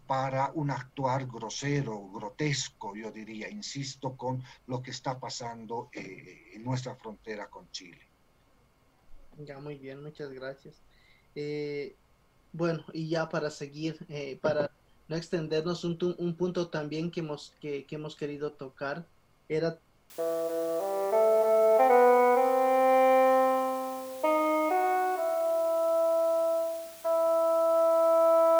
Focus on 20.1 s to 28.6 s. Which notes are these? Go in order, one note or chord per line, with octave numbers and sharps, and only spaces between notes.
E3
E3
G3
A3
A3
C4
B3
C4
D#4
F#4
E4
E4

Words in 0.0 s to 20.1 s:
para un actuar grosero, grotesco, yo diría, insisto, con lo que está pasando eh, en nuestra frontera con Chile. Ya, muy bien, muchas gracias. Eh, bueno, y ya para seguir, eh, para no extendernos, un, un punto también que hemos, que, que hemos querido tocar era